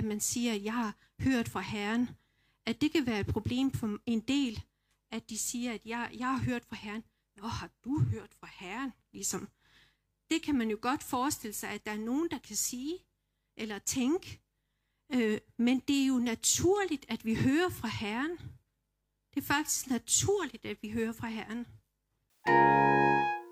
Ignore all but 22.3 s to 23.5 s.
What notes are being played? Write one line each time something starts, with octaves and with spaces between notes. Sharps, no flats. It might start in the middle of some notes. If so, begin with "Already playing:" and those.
C#2 F4 A#4 B4 G#5 A#5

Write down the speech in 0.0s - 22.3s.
man siger, at jeg har hørt fra Herren, at det kan være et problem for en del, at de siger, at jeg, jeg har hørt fra Herren. Nå, har du hørt fra Herren? Ligesom. Det kan man jo godt forestille sig, at der er nogen, der kan sige eller tænke, Øh, men det er jo naturligt, at vi hører fra Herren. Det er faktisk naturligt, at vi hører fra Herren.